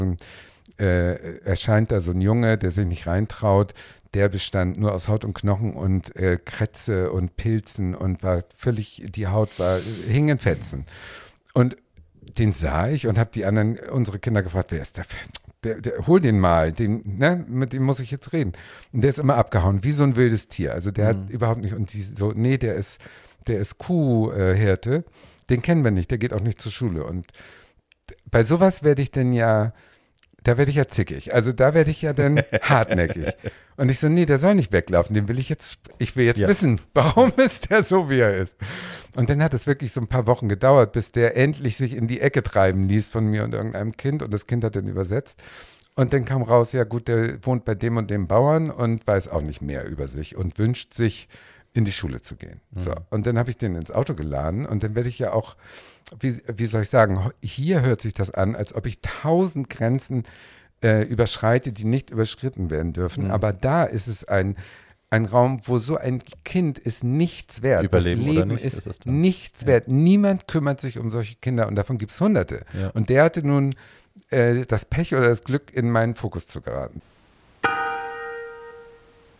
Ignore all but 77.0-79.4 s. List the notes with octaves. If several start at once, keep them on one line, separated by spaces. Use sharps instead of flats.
A#4 G5 D#6 F#6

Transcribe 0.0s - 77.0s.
ein, äh, erscheint da so ein Junge, der sich nicht reintraut. Der bestand nur aus Haut und Knochen und äh, Krätze und Pilzen und war völlig, die Haut war, hing in Fetzen. Und den sah ich und habe die anderen, unsere Kinder gefragt, wer ist der? Der, der, hol den mal, den, ne, mit dem muss ich jetzt reden. Und der ist immer abgehauen, wie so ein wildes Tier. Also der hat überhaupt nicht, und die so, nee, der ist, der ist Kuhhirte, den kennen wir nicht, der geht auch nicht zur Schule. Und bei sowas werde ich denn ja, da werde ich ja zickig. Also da werde ich ja dann hartnäckig. Und ich so, nee, der soll nicht weglaufen, den will ich jetzt, ich will jetzt Ja. wissen, warum ist der so, wie er ist. Und dann hat es wirklich so ein paar Wochen gedauert, bis der endlich sich in die Ecke treiben ließ von mir und irgendeinem Kind und das Kind hat dann übersetzt. Und dann kam raus, ja gut, der wohnt bei dem und dem Bauern und weiß auch nicht mehr über sich und wünscht sich, in die Schule zu gehen. So. Und dann habe ich den ins Auto geladen und dann werde ich ja auch, wie, wie soll ich sagen, hier hört sich das an, als ob ich tausend Grenzen äh, überschreite, die nicht überschritten werden dürfen. Aber da ist es ein, ein Raum, wo so ein Kind ist nichts wert. Überleben das Leben nicht, ist, ist nichts wert. Niemand kümmert sich um solche Kinder und davon gibt es hunderte. Ja. Und der hatte nun äh, das Pech oder das Glück, in meinen Fokus zu geraten.